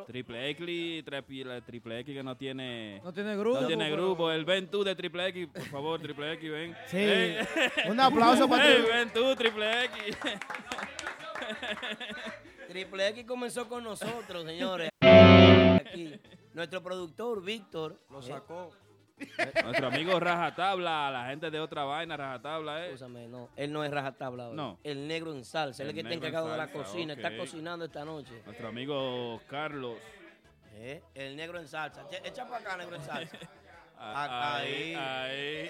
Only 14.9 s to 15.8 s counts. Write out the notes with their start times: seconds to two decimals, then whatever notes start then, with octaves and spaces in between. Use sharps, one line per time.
15.03 G2 F#3 C4 A4 E5